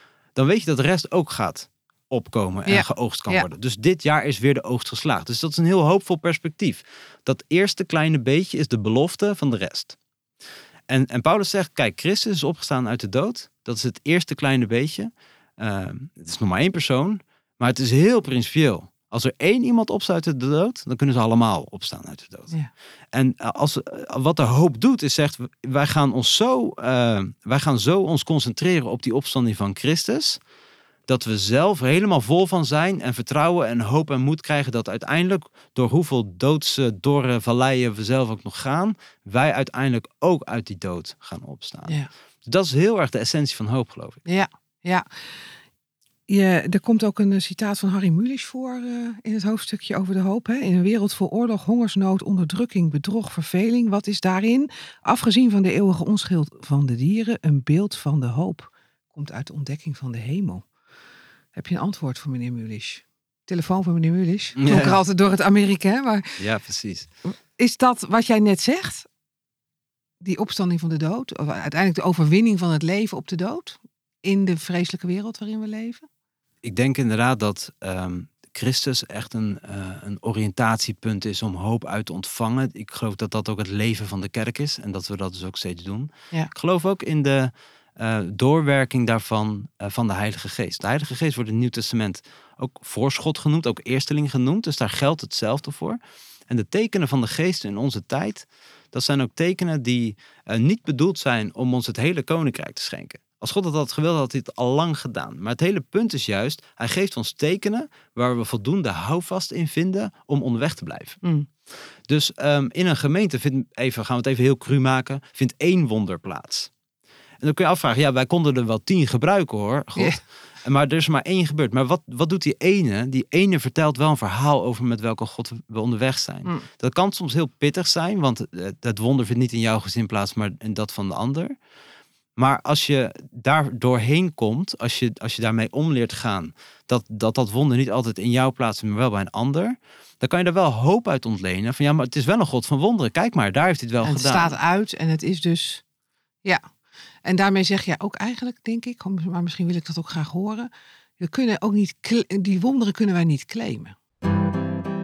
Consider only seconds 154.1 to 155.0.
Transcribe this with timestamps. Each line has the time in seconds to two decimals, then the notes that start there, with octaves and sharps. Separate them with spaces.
154.22 G2 E3 G3 C4
154.53 G2 E3 G3 C4
154.84 E3 G3 C4